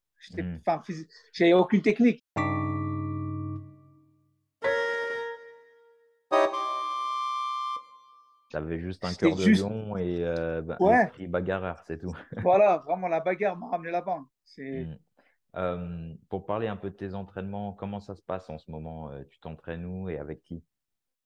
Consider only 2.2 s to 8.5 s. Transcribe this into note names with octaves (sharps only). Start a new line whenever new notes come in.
G2 C#3 D#4 C#6 D6 B6
A#4 C#5 G#6 B6
D#4 E4 G4 C#5 D#5 D#6
C6 D6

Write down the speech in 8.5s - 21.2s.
Tu avais juste un cœur de juste... lion et euh, bah, bagarreur, c'est tout. voilà, vraiment, la bagarre m'a ramené là-bas. Hmm. Euh, pour parler un peu de tes entraînements, comment ça se passe en ce moment euh, Tu t'entraînes où et avec qui?